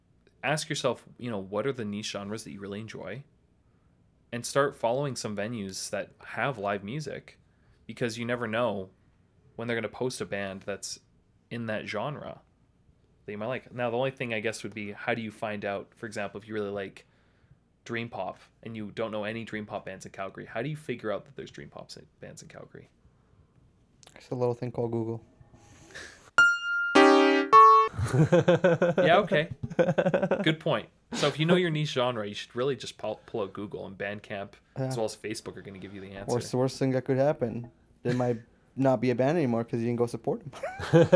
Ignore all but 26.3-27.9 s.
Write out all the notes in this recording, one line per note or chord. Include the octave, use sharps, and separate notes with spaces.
F6
C#4 D#4 G4
A4 C#6